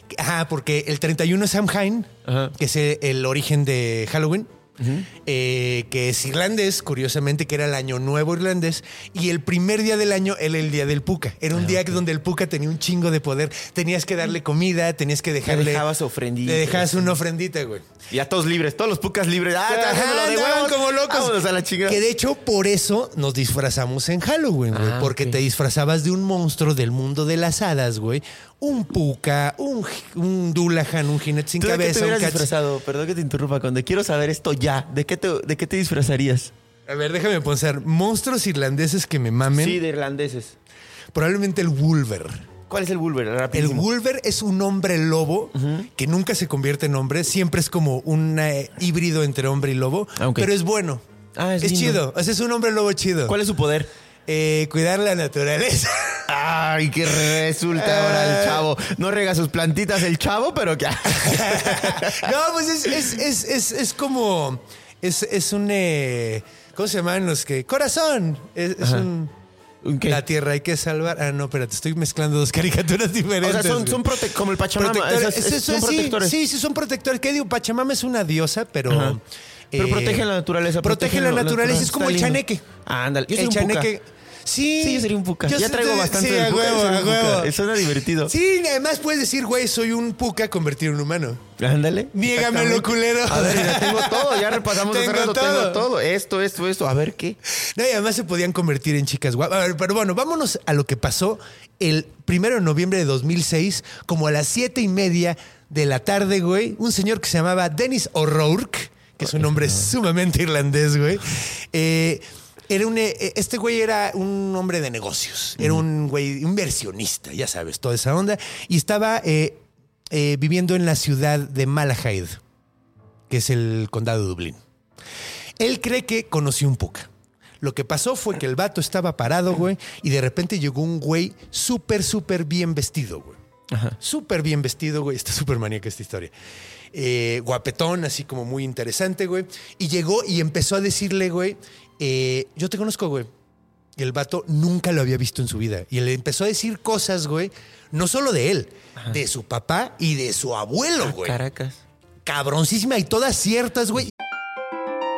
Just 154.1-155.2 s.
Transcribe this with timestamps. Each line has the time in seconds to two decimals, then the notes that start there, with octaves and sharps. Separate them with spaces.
154.20 G5
154.32 F6
154.56 C5
154.72 E4
154.87 D4
155.01 A#5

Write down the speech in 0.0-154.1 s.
ajá, porque el 31 es Samhain, Ajá. que es el, el origen de Halloween. Eh, que es irlandés, curiosamente, que era el año nuevo irlandés, y el primer día del año era el día del puca. Era un Ah, día donde el puca tenía un chingo de poder. Tenías que darle comida, tenías que dejarle. dejabas ofrendita. Le dejabas una ofrendita, güey. Ya todos libres, todos los pucas libres. Ah, Locos. Vámonos a la chingada. Que de hecho, por eso nos disfrazamos en Halloween, güey. Ah, porque te disfrazabas de un monstruo del mundo de las hadas, güey. Un puca, un, un Dulahan, un jinete sin ¿Tú de qué te cabeza, hubieras disfrazado? Perdón que te interrumpa. Cuando quiero saber esto ya, ¿de qué te, de qué te disfrazarías? A ver, déjame pensar. Monstruos irlandeses que me mamen. Sí, de irlandeses. Probablemente el Wolver. ¿Cuál es el Wolver? El. Wolver es un hombre lobo que nunca se convierte en hombre. Siempre es como un eh, híbrido entre hombre y lobo. Ah. Pero es bueno. Ah, es lindo. chido. O sea, es un hombre lobo chido. ¿Cuál es su poder? Eh, cuidar la naturaleza. Ay, que resulta ahora el chavo. No rega sus plantitas el chavo, pero que. no, pues es, es, es, es, es como. Es, es un. eh, ¿Cómo se llaman los que? Corazón. Es, es un. La tierra hay que salvar. Ah, no, espérate, estoy mezclando dos caricaturas O diferentes. sea, son, son prote- como el Pachamama. protectores. esas- Es- son es- sí, protectores. Sí, sí, son protectores. ¿Qué digo? Pachamama es una diosa, pero. Ajá. Pero eh, protegen la naturaleza. Protegen la naturaleza. Es como el chaneque. Ah, ándale. Yo soy el un chaneque. puca. Sí. Sí, yo sería un puca. Yo ya traigo bastante sí, del a huevo, a huevo. Eso suena divertido. Sí, además puedes decir, güey, soy un puca convertido en humano. Ándale. Niégamelo, culero. A ver, ya tengo todo. Ya repasamos Tengo rato, todo. Tengo todo. Esto, esto, esto. A ver qué. No, y además se podían convertir en chicas guapas. A ver, pero bueno, vámonos a lo que pasó el primero de noviembre de 2006, como a las siete y media de la tarde, güey. Un señor que se llamaba Dennis O'Rourke, que es un nombre sumamente irlandés, güey. eh, Era un, eh, este güey era un hombre de negocios, era un güey inversionista, ya sabes, toda esa onda, y estaba eh, eh, viviendo en la ciudad de Malahide, que es el condado de Dublín. Él cree que conoció un puca. Lo que pasó fue que el vato estaba parado, güey, y de repente llegó un güey súper, súper bien vestido, güey. Súper bien vestido, güey. Está súper maníaca esta historia. Eh, guapetón, así como muy interesante, güey. Y llegó y empezó a decirle, güey, eh, yo te conozco, güey. Y el vato nunca lo había visto en su vida. Y le empezó a decir cosas, güey, no solo de él, de su papá y de su abuelo, güey. Caracas. Cabroncísima y todas ciertas, güey.